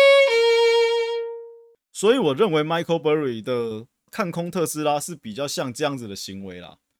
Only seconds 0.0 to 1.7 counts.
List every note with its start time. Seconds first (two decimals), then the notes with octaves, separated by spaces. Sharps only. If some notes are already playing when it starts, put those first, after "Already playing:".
Already playing: C#5
0.30 A#4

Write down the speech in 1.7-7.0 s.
所以我认为 Michael Burry 的看空特斯拉是比较像这样子的行为啦。